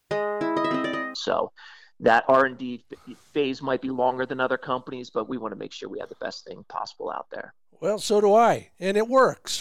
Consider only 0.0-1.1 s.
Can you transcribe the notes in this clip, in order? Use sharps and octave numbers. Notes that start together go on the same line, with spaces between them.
G#3 D#5
E4
D#5
E5
C4 D#5
D5
D#5